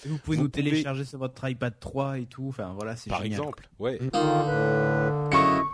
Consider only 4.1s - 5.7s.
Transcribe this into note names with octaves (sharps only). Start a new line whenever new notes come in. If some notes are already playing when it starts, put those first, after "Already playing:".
D3 D#3 A#3 D#4 F4
A2 B4
F#2 C#3 E4 D#5 A5 C#6 C#7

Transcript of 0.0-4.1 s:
vous pouvez nous télécharger sur votre iPad 3 et tout. Enfin voilà, c'est Par exemple, ouais, mm.